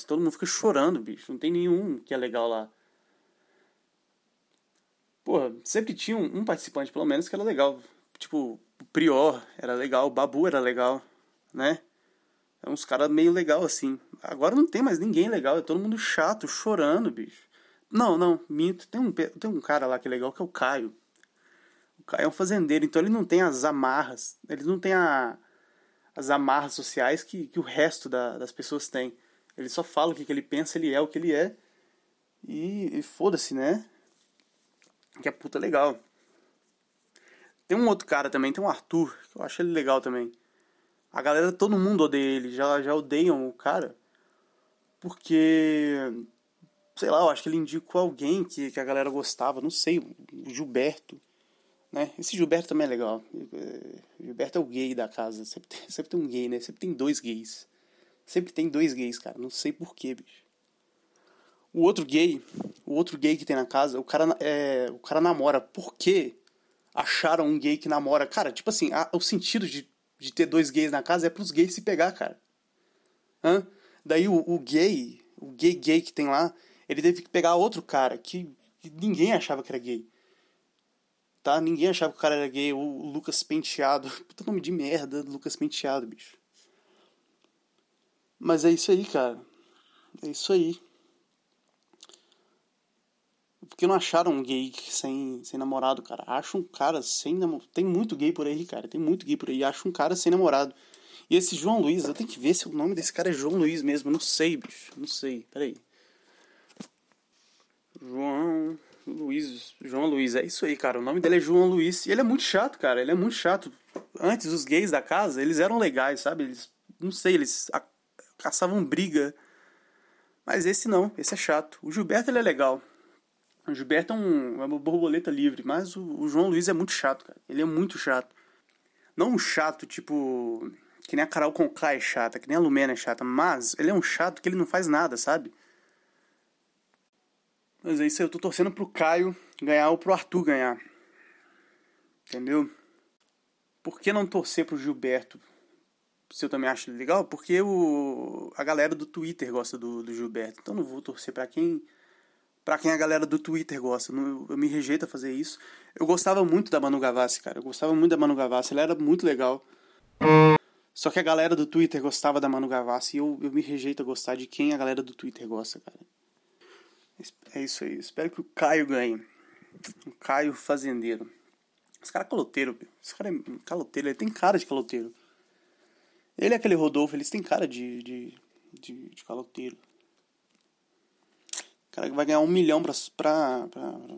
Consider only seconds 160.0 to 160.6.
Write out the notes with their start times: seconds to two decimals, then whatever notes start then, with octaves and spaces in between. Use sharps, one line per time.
160.22 D#3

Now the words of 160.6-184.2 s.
Só que a galera do Twitter gostava da Manu Gavassi e eu, eu me rejeito a gostar de quem a galera do Twitter gosta, cara. É isso aí. Espero que o Caio ganhe. O Caio Fazendeiro. Esse cara é caloteiro, Esse cara é caloteiro. Ele tem cara de caloteiro. Ele é aquele Rodolfo, eles têm cara de, de, de, de caloteiro cara vai ganhar um milhão pra, pra, pra,